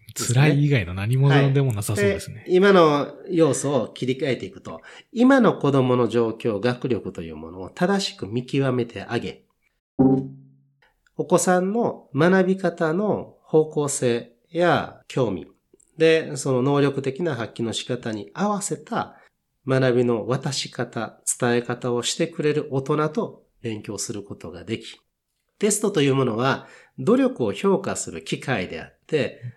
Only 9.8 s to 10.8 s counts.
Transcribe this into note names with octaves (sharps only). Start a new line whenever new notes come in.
C#3 G3 C4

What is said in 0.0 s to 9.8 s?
辛い以外の何もでもなさそうですね。で今の要素を切り替えていくと、今の子供の状況、学力というものを正しく見極めてあげ、